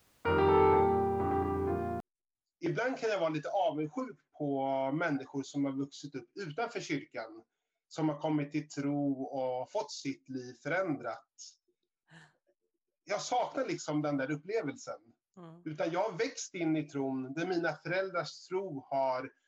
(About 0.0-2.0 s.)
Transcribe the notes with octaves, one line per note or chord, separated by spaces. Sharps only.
F2 D#3 G3 A#4
G4
A4
A#2 G3 G4
F2 D3 G3 G4
G4
G4
G4
A#2 F3 F4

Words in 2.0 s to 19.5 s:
Ibland kan jag vara lite avundsjuk på människor som har vuxit upp utanför kyrkan. Som har kommit till tro och fått sitt liv förändrat jag saknar liksom den där upplevelsen. Mm. Utan jag har växt in i tron där mina föräldrars tro har